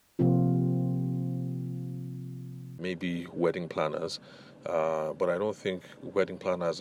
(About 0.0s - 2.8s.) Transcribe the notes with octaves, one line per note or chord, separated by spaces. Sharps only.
C3 F3 A#3 C4 F4